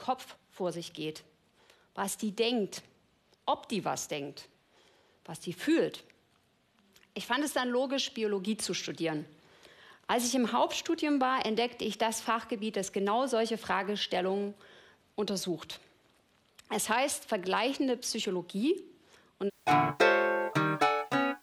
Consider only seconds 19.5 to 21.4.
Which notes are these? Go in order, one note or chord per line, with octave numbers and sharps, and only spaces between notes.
E2 A#2 D3 F#4 F#5 G#5
G#3 F4 G4 A4 C5 C#5
D#3 G3
A4 D5 F#5 G#5
B3 C#4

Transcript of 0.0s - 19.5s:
Kopf vor sich geht, was die denkt, ob die was denkt, was die fühlt. Ich fand es dann logisch, Biologie zu studieren. Als ich im Hauptstudium war, entdeckte ich das Fachgebiet, das genau solche Fragestellungen untersucht. Es heißt vergleichende Psychologie und